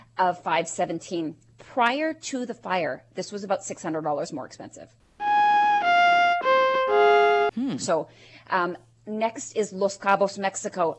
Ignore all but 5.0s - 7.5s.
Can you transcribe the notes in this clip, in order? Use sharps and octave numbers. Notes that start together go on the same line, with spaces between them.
G#5
F5
C5
G#4 F5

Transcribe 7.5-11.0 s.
Hmm. So, um, next is Los Cabos, Mexico.